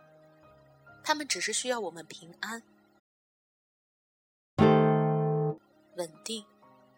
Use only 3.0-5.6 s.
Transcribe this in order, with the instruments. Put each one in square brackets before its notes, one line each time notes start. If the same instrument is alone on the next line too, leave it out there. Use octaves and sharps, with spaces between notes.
[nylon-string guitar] D#3 A3 G4 A4 C5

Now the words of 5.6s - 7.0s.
稳定，